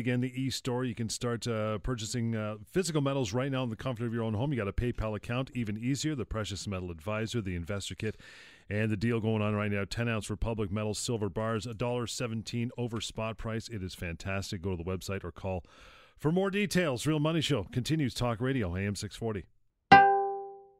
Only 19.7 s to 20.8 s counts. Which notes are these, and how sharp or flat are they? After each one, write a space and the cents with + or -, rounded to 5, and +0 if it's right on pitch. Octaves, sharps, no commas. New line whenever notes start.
G4 +15 C5 -45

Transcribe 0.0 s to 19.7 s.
Again, the e store. You can start uh, purchasing uh, physical metals right now in the comfort of your own home. You got a PayPal account, even easier. The Precious Metal Advisor, the investor kit, and the deal going on right now 10 ounce Republic Metal silver bars, $1.17 over spot price. It is fantastic. Go to the website or call for more details. Real Money Show continues Talk Radio, AM 640.